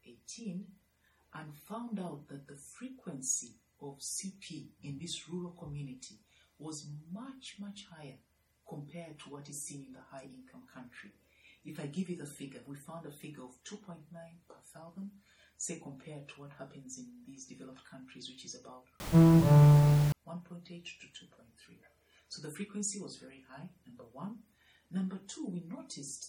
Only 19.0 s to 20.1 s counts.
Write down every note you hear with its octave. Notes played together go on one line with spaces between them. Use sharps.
E3
D3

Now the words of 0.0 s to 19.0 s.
18 and found out that the frequency of CP in this rural community was much, much higher compared to what is seen in the high income country. If I give you the figure, we found a figure of 2.9 per thousand, say compared to what happens in these developed countries, which is about